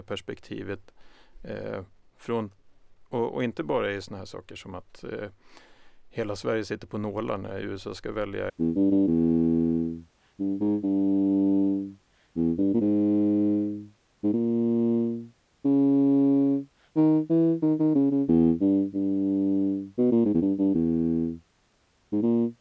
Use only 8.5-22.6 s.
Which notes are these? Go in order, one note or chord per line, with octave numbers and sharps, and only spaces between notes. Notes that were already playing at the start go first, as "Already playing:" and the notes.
E2
G2
G2
E2
G2
G#2
G2
E2
G2
A#2
G#2
G#2
A#2
C#3
D#3
E3
D#3
D#3
C#3
C#3
E2
G2
G2
B2
A#2
G#2
E2
G2
G2
E2
G#2
A#2